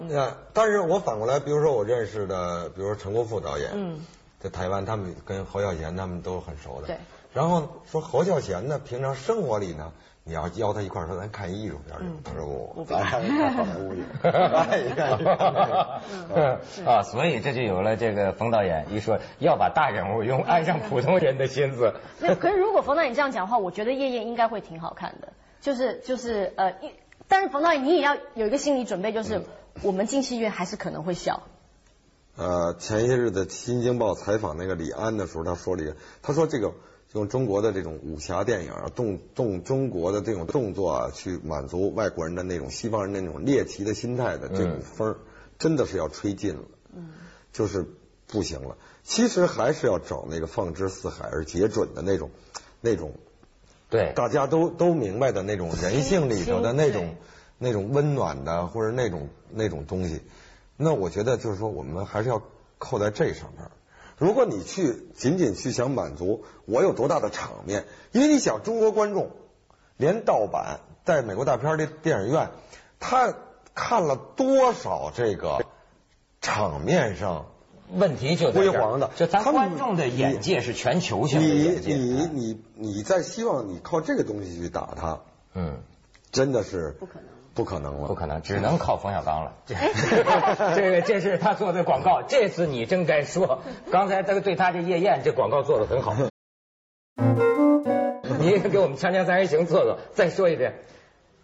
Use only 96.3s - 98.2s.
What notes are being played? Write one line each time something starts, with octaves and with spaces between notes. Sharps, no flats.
A#2 F3 C4
C4 A#4 C5
D4
B3 D4 C#5 F#5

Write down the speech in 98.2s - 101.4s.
你给我们《锵锵三人行》做做，再说一遍，